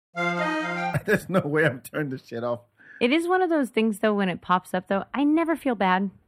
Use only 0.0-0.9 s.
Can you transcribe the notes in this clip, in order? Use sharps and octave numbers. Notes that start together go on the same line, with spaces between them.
F3 F5
F5
D#4 D#5
F3 F5
G5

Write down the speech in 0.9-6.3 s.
There's no way I'm turning this shit off. It is one of those things though. When it pops up, though, I never feel bad.